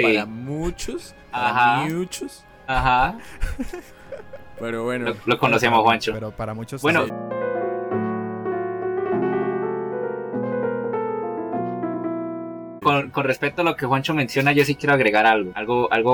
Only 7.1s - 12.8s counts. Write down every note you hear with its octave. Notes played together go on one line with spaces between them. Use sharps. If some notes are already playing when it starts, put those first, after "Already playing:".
Already playing: A#2 F3 G#3 C#5 D5
C5
B4
F4
F#4
A2 F#3 F#4
F#4
F4
F#4
G4
F#4
C3 F3 G#3 F4
F#4
G4
F#4
G4
A4
B4
A#4
B2 G#3 B4
C5
B4
A#4
A#4
A4
G#4
F4
E4
B2 F#3 F4
E4
E4
E4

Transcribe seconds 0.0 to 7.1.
para muchos. Para Ajá. muchos. Ajá. Pero bueno, Lo, lo conocemos, Juancho. Pero para muchos Bueno, Sí.